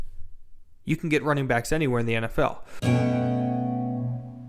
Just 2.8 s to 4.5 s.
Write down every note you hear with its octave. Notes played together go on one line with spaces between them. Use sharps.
B2 A3 C#4 F#5 G5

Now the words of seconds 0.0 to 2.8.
You can get running backs anywhere in the NFL.